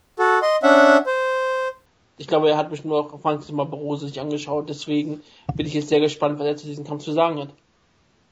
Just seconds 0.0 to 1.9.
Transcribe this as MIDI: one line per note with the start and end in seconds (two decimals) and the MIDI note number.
0.19 0.39 66
0.19 0.39 69
0.42 0.56 75
0.42 0.56 84
0.63 0.97 61
0.63 0.97 62
0.63 0.97 76
0.63 0.97 78
1.06 1.68 72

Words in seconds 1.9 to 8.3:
Ich glaube, er hat bestimmt auch Francis Barroso sich angeschaut, deswegen bin ich jetzt sehr gespannt, was er zu diesem Kampf zu sagen hat.